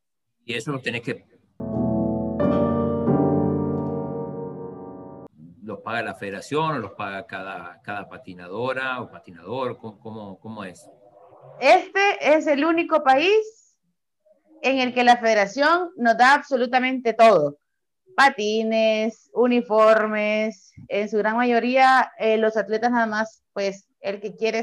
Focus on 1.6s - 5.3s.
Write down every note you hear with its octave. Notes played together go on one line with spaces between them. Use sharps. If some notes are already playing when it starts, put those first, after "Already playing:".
Already playing: E2 B2 F#3 A3
E2 B2 F#3 A3
F#2 D3 G3 A#3 D5
F#2 D3 G3 A#3